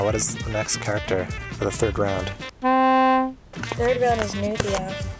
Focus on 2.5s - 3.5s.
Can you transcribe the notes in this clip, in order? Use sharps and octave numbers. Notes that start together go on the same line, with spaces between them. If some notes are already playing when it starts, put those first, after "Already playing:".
C4